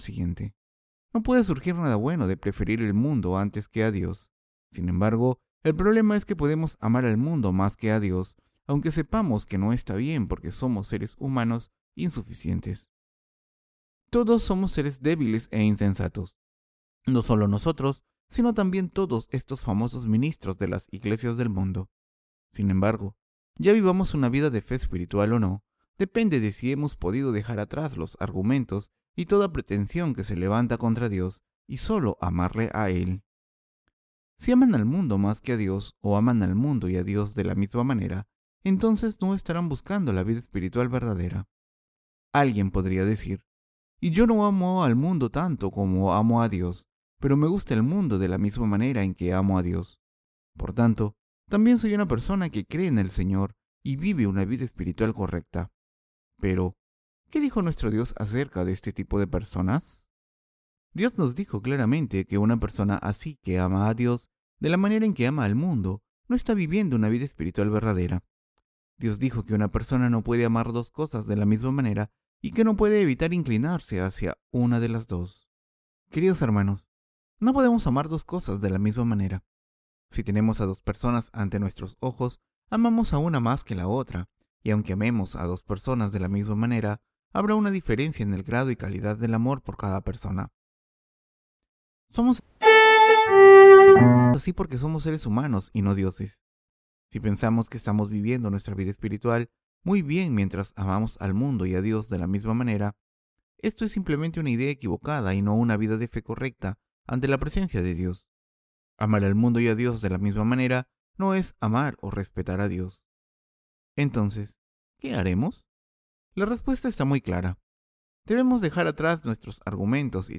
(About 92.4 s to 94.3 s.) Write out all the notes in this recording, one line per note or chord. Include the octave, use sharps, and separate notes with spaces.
A4
G4
B2